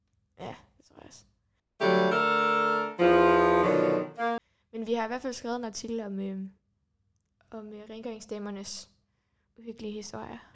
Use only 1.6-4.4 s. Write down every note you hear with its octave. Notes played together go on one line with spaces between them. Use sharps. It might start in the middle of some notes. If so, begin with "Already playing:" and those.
D3 F#3 G3 A3 G4
D3 A3 A4 A#4
E2 F3
B2 D3 D#3 F3 F#3
A#3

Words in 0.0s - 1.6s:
Ja, det tror jeg også.